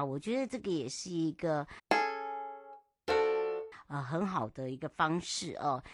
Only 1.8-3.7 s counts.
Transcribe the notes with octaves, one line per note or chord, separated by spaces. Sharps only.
C#4 G#4 A4
F3 D4 F#4 A4